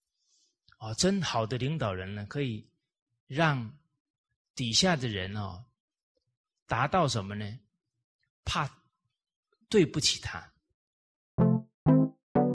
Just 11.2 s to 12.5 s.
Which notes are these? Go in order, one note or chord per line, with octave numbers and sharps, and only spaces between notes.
C3 F3 A3
D#3 G#3 C4 E4
D3 F#3 B3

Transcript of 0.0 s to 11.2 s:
哦，真好的领导人呢，可以让底下的人哦，达到什么呢？怕对不起他